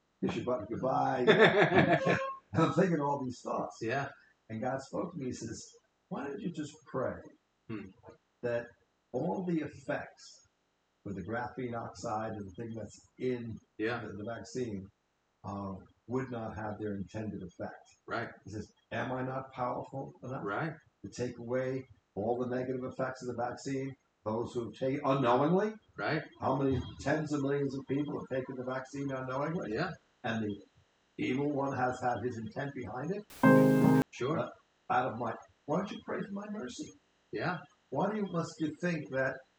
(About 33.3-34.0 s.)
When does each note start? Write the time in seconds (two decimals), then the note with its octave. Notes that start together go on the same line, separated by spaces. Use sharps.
33.43 C3 D#3 G#3 C5
33.82 C3 D#3 G#3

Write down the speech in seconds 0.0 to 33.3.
kiss your butt goodbye. and I'm thinking all these thoughts. yeah. And God spoke to me. He says, why don't you just pray Hmm. that all the effects with the graphene oxide and the thing that's in Yeah. the, the vaccine uh, would not have their intended effect. Right. He says, Am I not powerful enough Right. to take away all the negative effects of the vaccine? Those who have taken unknowingly, Right. how many tens of millions of people have taken the vaccine unknowingly? Yeah. And the evil one has had his intent behind it.